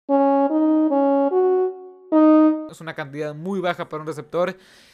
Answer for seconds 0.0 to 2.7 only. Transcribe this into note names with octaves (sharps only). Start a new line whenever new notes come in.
C#4
D#4
C#4
F#4
D#4